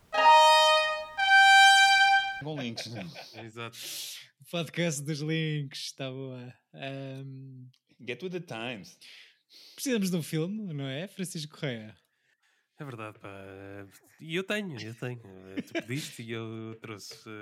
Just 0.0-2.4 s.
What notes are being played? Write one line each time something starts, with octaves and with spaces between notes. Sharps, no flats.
D#5 G#5 A#5
G5